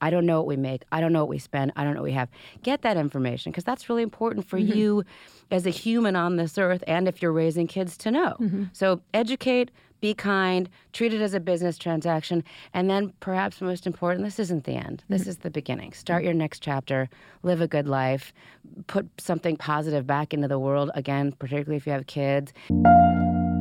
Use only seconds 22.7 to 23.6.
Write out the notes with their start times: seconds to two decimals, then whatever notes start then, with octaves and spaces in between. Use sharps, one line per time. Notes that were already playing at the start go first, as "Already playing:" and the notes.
Already playing: F2 F3 A#3 D4
22.85 F5